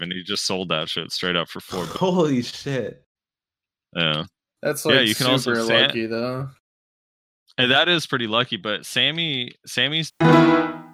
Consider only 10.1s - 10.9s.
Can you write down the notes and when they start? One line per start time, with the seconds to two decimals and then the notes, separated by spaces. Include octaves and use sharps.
10.20 E3
10.24 B3
10.29 D#3
10.33 E4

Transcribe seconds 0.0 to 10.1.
and he just sold that shit straight up for four bucks. Holy shit! yeah That's Yeah, like you can also super say- lucky though. And that is pretty lucky, but Sammy Sammy's